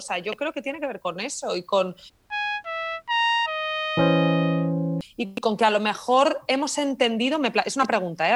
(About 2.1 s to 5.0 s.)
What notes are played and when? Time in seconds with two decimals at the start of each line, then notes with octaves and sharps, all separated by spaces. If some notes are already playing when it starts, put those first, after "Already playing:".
2.31 G#5
2.66 E5
3.09 A#5
3.47 D#5
3.97 E3 C#4 C5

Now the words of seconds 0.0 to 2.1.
O sea, yo creo que tiene que ver con eso y con,